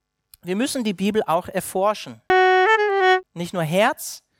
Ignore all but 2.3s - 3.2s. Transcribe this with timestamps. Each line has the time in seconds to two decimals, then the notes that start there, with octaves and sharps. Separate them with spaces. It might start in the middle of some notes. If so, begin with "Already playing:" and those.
Already playing: F#4
2.67 A4
2.78 G#4
2.89 G4
3.00 F#4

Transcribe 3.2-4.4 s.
Nicht nur Herz,